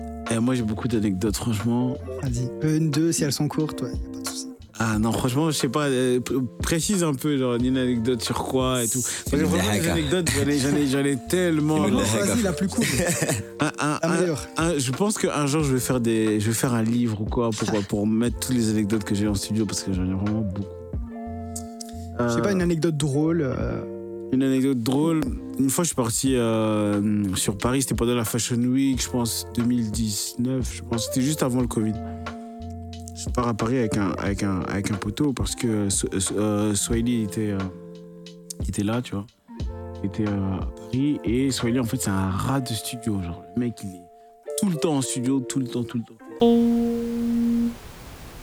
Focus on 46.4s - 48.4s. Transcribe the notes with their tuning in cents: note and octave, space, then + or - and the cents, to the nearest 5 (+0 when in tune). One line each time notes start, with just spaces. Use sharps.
A#3 +10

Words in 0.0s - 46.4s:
Et moi, j'ai beaucoup d'anecdotes, franchement. Vas-y. Une, deux, si elles sont courtes, ouais, y a pas de souci. Ah non, franchement, je sais pas, euh, précise un peu, genre, une anecdote sur quoi et tout. Parce que vraiment, les anecdotes, j'en ai, j'en ai, j'en ai tellement. Non, vas-y, la plus courte. Un- je pense qu'un jour, je vais faire des, je vais faire un livre ou quoi pour, pour mettre toutes les anecdotes que j'ai en studio parce que j'en ai vraiment beaucoup. Je sais Euh, pas, une anecdote drôle. euh, Une anecdote drôle. Une fois, je suis parti euh, sur Paris. C'était pendant la Fashion Week, je pense 2019. Je pense c'était juste avant le Covid. Je pars à Paris avec un avec un avec un poteau parce que euh, euh, Swahili était euh, était là, tu vois. Il était euh, à Paris et Swahili en fait c'est un rat de studio. Genre le mec il est tout le temps en studio, tout le temps, tout le temps.